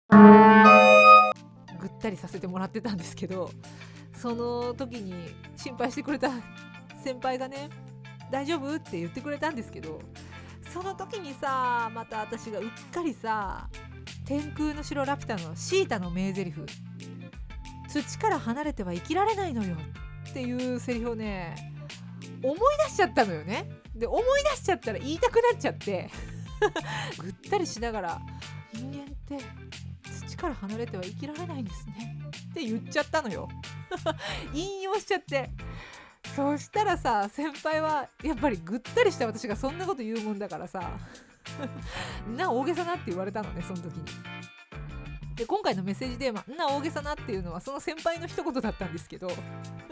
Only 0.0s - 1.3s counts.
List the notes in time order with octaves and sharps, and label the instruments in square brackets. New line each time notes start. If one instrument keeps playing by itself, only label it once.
[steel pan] G#3 [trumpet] A3
[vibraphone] C5 D#5 F#5 [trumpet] D#6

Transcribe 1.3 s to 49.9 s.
ぐったりさせてもらってたんですけどその時に心配してくれた先輩がね「大丈夫?」って言ってくれたんですけどその時にさまた私がうっかりさ「天空の城ラピュタ」のシータの名台詞「土から離れては生きられないのよ」っていうセリフをね思い出しちゃったのよね。で思い出しちゃったら言いたくなっちゃってぐったりしながら「人間ってから離れては生きられないんですね」って言っちゃったのよ。引用しちゃってそしたらさ先輩はやっぱりぐったりした私がそんなこと言うもんだからさな大げさなって言われたのねその時に。で今回のメッセージテーマ「な大げさな」っていうのはその先輩の一言だったんですけど